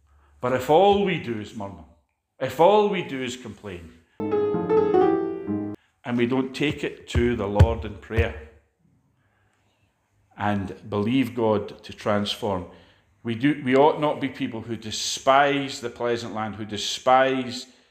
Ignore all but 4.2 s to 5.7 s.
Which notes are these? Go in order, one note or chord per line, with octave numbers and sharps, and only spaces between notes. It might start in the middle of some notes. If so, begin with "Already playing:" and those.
Already playing: G#2 A4
G#4
F3
A4
G#4
F#4
E3 G4
G#2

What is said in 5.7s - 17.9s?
and we don't take it to the Lord in prayer and believe God to transform, we, do, we ought not be people who despise the pleasant land, who despise